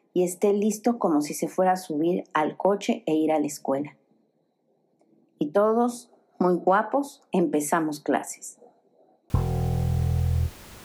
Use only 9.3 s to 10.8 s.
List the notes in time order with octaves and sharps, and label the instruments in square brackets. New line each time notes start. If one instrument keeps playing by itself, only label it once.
[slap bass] E1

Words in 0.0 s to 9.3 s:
y esté listo como si se fuera a subir al coche e ir a la escuela. Y todos, muy guapos, empezamos clases.